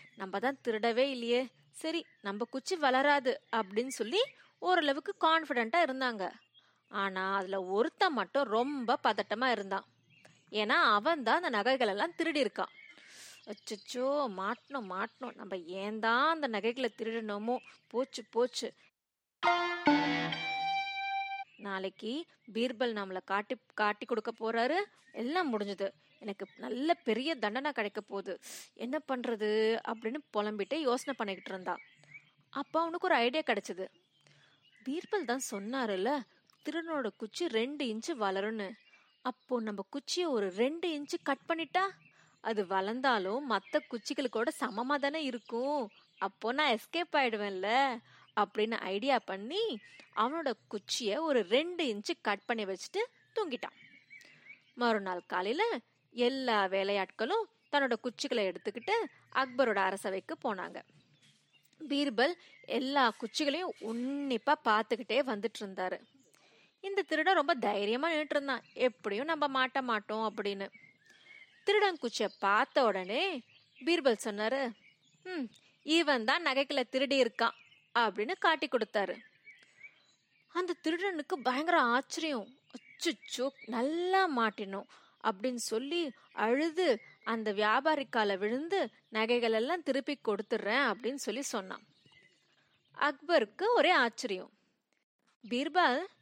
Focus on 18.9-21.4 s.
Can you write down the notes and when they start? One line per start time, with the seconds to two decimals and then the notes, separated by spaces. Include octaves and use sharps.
19.44 F4 F5 A#5 D#6
19.87 E3 D4 F#5
20.33 G5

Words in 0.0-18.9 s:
நம்ம தான் திருடவே இல்லையே. சரி நம்ம குச்சி வளராது அப்படின்னு சொல்லி ஓரளவுக்கு கான்ஃபிடெண்ட்டாக இருந்தாங்க. ஆனா அதுல ஒருத்தன் மட்டும் ரொம்ப பதட்டமா இருந்தான். ஏன்னா அவன் தான் அந்த நகைகள் எல்லாம் திருடி இருக்கான். அச்சச்சோ மாட்டணும் மாட்டணும். நம்ம ஏன் தான் அந்த நகைகளை திருடணுமோ? போச்சு போச்சு.